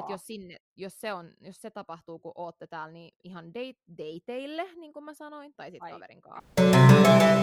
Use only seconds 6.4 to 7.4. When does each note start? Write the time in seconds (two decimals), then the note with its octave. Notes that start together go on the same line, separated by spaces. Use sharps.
6.57 D3 F#3
6.73 C3
6.89 D3 G3
7.05 E3
7.20 E3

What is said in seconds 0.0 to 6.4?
Et jos, sinne, jos, se on, jos se tapahtuu, kun ootte täällä, niin ihan date, dateille, niin kuin mä sanoin, tai sitten kaverin kanssa.